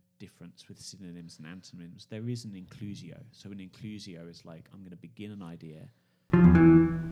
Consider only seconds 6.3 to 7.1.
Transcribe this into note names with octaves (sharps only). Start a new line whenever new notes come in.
F3
E2
E3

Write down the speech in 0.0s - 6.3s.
difference with synonyms and antonyms, there is an inclusio. So an inclusio is like I'm going to begin an idea,